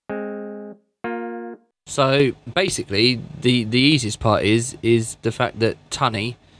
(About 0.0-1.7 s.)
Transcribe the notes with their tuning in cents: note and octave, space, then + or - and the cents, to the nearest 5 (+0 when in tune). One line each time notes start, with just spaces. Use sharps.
G#3 +0 C4 +15
A#3 +0 F4 +25